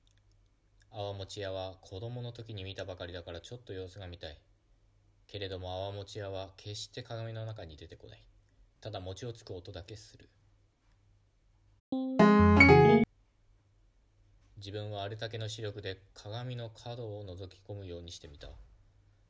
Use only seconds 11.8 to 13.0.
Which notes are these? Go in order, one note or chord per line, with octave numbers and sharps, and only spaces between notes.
C4
G#3
F2
C#4 C#7
C#3 E3 F#4 G#4
A3 A#3